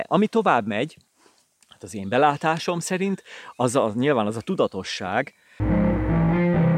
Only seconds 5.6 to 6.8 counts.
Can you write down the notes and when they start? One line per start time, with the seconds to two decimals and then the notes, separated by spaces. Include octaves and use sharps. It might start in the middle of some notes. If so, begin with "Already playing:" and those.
Already playing: A#1 G#2
5.69 F3 G#3
6.09 E3
6.32 F3
6.54 C3 E3 G3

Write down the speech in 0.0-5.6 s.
Ami tovább megy, hát az én belátásom szerint, az a, nyilván az a tudatosság,